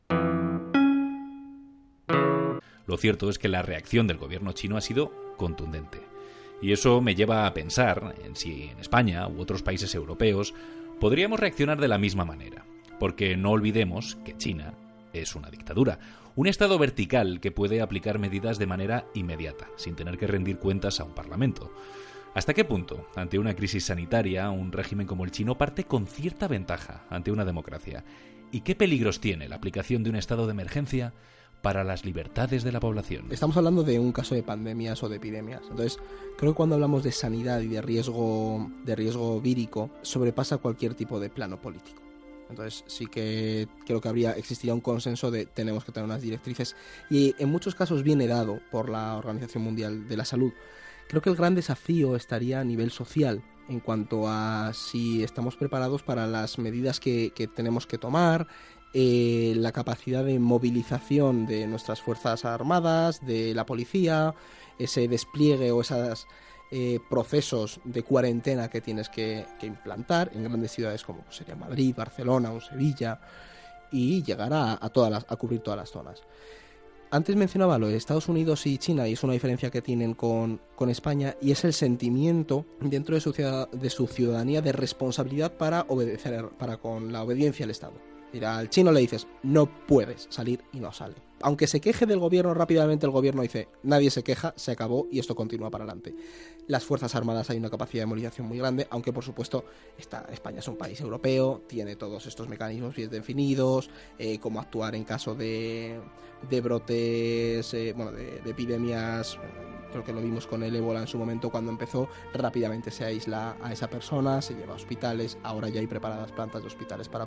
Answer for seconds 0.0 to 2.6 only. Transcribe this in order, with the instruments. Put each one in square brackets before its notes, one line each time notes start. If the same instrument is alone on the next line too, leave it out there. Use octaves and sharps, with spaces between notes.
[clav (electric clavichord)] F2 E3
[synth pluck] C#4 [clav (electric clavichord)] G#5
[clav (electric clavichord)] C#3 E3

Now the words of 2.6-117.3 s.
lo cierto es que la reacción del gobierno chino ha sido contundente. Y eso me lleva a pensar en si en España u otros países europeos podríamos reaccionar de la misma manera, porque no olvidemos que China es una dictadura, un Estado vertical que puede aplicar medidas de manera inmediata, sin tener que rendir cuentas a un Parlamento. ¿Hasta qué punto, ante una crisis sanitaria, un régimen como el chino parte con cierta ventaja ante una democracia? ¿Y qué peligros tiene la aplicación de un estado de emergencia para las libertades de la población. Estamos hablando de un caso de pandemias o de epidemias. Entonces, creo que cuando hablamos de sanidad y de riesgo, de riesgo vírico, sobrepasa cualquier tipo de plano político. Entonces sí que creo que habría existiría un consenso de tenemos que tener unas directrices y en muchos casos viene dado por la Organización Mundial de la Salud. Creo que el gran desafío estaría a nivel social en cuanto a si estamos preparados para las medidas que, que tenemos que tomar, eh, la capacidad de movilización de nuestras Fuerzas Armadas, de la policía, ese despliegue o esas eh, procesos de cuarentena que tienes que, implantar en grandes ciudades como pues, sería Madrid, Barcelona o Sevilla y llegar a, todas las, a cubrir todas las zonas. Antes mencionaba lo de Estados Unidos y China y es una diferencia que tienen con, España y es el sentimiento dentro de su, de su ciudadanía de responsabilidad para obedecer, para con la obediencia al Estado. Mira, al chino le dices, no puedes salir y no sale aunque se queje del gobierno rápidamente, el gobierno dice, nadie se queja, se acabó y esto continúa para adelante. Las Fuerzas Armadas hay una capacidad de movilización muy grande, aunque por supuesto España es un país europeo, tiene todos estos mecanismos bien definidos, eh, cómo actuar en caso de, brotes, eh, bueno, de, de epidemias creo que lo vimos con el ébola en su momento cuando empezó, rápidamente se aísla a esa persona, se lleva a hospitales, ahora ya hay preparadas plantas de hospitales para